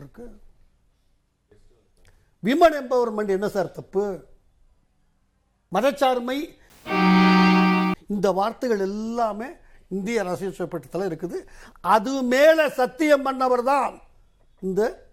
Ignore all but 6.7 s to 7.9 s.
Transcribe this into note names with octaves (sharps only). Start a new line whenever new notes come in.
F#3 D#4 G4